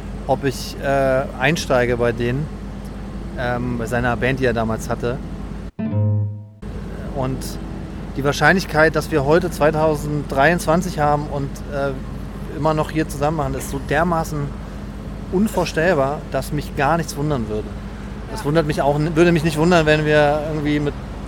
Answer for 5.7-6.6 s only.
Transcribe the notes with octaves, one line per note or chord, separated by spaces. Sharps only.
A3
D3
G#2